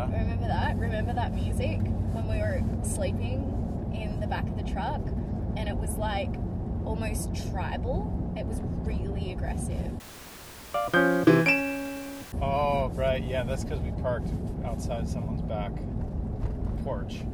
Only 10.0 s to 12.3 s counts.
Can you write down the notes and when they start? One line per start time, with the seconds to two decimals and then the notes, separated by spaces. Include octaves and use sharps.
10.74 D5 F5
10.94 F3 C#4 G6
11.27 C3 E3
11.46 C#4 D7 E7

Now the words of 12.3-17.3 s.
Oh, right. Yeah, that's because we parked outside someone's back porch.